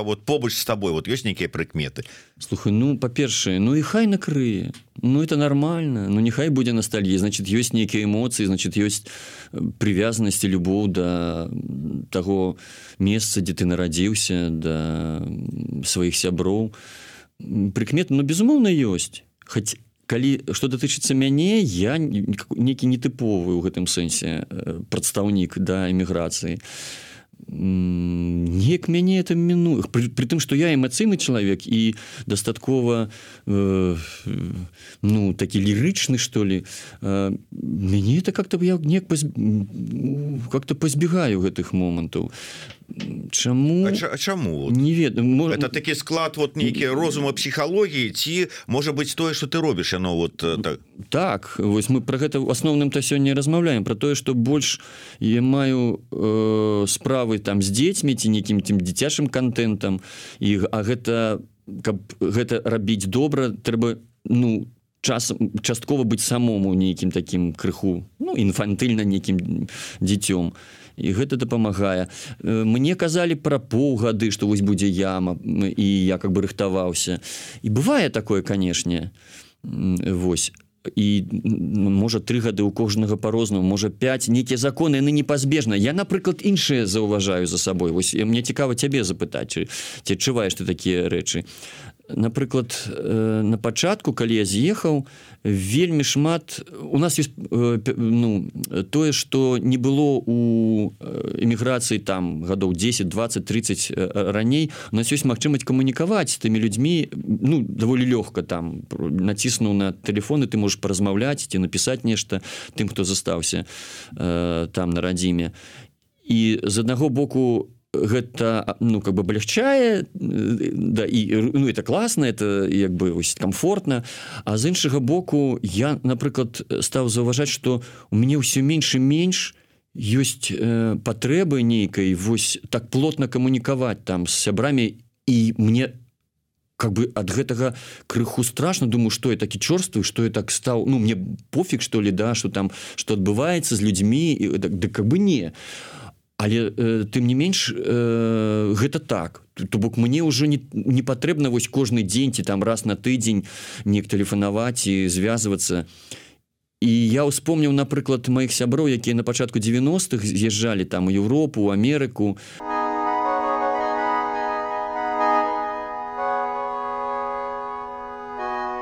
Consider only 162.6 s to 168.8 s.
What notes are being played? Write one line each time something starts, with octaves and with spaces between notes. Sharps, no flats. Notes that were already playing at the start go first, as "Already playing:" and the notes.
Already playing: B3 D#4 G#4
D#5 G#5
F#5 B5
C#5 F#5
C#5
C#5 F#5
B5
D#5 G#5
F#5 B5
D#5 G#5
B5
D#5 G#5
F#5 B5
D#5 G#5
B3 G#4
C#5 F#5
C#5
B3 F#4 D#5 G#5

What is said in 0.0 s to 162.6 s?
вот побач с тобой вот ёсць нейкія прыкметы слухай ну па-першае ну і хай накрые. Ну это нормально. Ну нехай будзе ностальгія значит ёсць нейкія эмоцыі значит ёсць привязанасці любоў да того месца дзе ты нарадзіўся да сваіх сяброў прыкмет ну безумоўна ёсць хоть калі что датычыцца мяне я некі нетыповы ў гэтым сэнсе прадстаўнік да эміграцыі. Неяк мяне это міну при, при тым что я эмацыйны чалавек і дастаткова э, ну такі лірычны что ли э, мяне это как-то я неяк паз... как-то пазбегаю гэтых момантаў чаму а чаму не ведаю может это такі склад вот нейкія розума псіхалогіі ці можа быть тое что ты робіш оно вот так. Так вось мы про гэта в асноўным то сёння размаўляем про тое что больш я маю э, справы там з дзецьмі ці нейкім тым дзіцячым контентам і а гэта каб гэта рабіць добра трэба ну часам часткова быць самому нейкім таким крыху ну інфантыльна нейкім дзіцём. і і гэта дапамагае. Мне казалі пра паўгады што вось будзе яма і я как бы рыхтаваўся. І бывае такое канешне. Вось. І можа тры гады у кожнага по-рознаму можа 5 нейкія законы яны непазбежна я напрыклад іншыя заўважаю за сабой. Вось мне цікава цябе запытаць ці адчуваеш ты такія рэчы напрыклад э, на пачатку калі я з'ехаў вельмі шмат у нас есть э, ну тое что не было у эміграцыі там гадоў 10 20 30 раней. У нас ёсць магчымасць камунікаваць тымі людзьмі ну даволі лёгка там. Націснуў на телефоны ты можешь паразмаўляць ці напісаць нешта тым хто застаўся э, там на радзіме. І з аднаго боку гэта ну как бы облегчае да і ну это класна это як бы ось комфортна. А з іншага боку я напрыклад стаў заўважаць что у мяне ўсё менш і менш ёсць э, патрэбы нейкай вось так плотна камунікаваць там з сябрамі. І мне как бы ад гэтага крыху страшно думаю что я такі чорствую что я так стал ну мне пофиг что ли да что там что адбываецца з людьми і да, да как бы не але э, тым не менш э, гэта так. То бок мне ўжо не, не патрэбна вось кожны дзень ці там раз на тыдзень неяк тэлефанаваць і звязвацца і я успомніў напрыклад маіх сяброў якія на пачатку 90-х з'язджалі там у Еўропу Амерыку